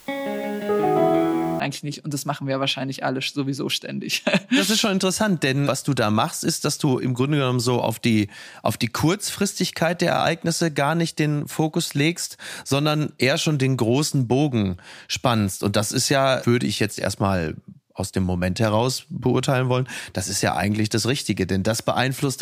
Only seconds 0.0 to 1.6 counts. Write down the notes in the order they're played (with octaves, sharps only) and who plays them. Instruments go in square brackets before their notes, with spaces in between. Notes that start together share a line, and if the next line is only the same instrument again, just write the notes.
[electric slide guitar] C#4
G#3
G#3
G#3
[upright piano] G#4
[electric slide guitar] D#3 [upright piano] F#4
[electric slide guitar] E2 [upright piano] E4
[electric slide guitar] E3
E2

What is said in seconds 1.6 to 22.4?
eigentlich nicht. Und das machen wir wahrscheinlich alle sowieso ständig. Das ist schon interessant, denn was du da machst, ist, dass du im Grunde genommen so auf die auf die Kurzfristigkeit der Ereignisse gar nicht den Fokus legst, sondern eher schon den großen Bogen spannst. Und das ist ja, würde ich jetzt erstmal aus dem Moment heraus beurteilen wollen, das ist ja eigentlich das Richtige, denn das beeinflusst